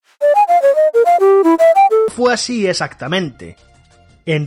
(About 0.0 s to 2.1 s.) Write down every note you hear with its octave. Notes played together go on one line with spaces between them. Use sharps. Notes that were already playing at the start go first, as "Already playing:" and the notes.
D5
G#5
F5
C#5
D#5
A#4
F5
G4
E4
E5
G5
A4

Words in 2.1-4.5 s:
fue así exactamente. En